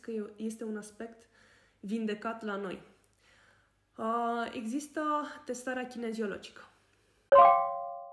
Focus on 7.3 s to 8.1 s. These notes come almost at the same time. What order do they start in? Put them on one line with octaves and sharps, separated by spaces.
C#5 C6 F5 D6 G5